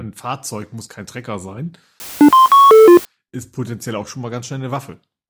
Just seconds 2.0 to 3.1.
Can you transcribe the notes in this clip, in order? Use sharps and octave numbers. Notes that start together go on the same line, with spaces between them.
D4
C6
C#6
A4
F4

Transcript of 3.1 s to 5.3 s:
ist potenziell auch schon mal ganz schnell eine Waffe.